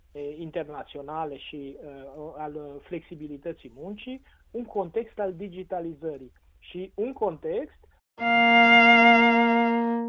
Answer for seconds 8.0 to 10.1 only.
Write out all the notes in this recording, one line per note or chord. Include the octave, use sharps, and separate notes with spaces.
A#3 F5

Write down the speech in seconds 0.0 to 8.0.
internaționale și uh, al flexibilității muncii, un context al digitalizării și un context